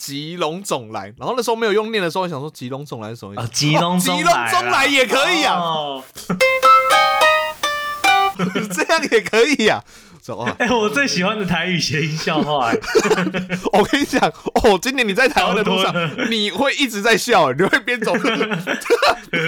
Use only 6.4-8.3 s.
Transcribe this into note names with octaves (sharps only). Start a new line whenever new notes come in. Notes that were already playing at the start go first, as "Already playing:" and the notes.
C5
C5 E6
C#5 D#5 G5 G#5
D#5 A#5 B5
D5
G4 F#5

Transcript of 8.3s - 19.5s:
这样也可以啊。说哇， 哎，我最喜欢的台语谐音笑话，哎我跟你讲，哦，今年你在台湾的路上，你会一直在笑，你会边走边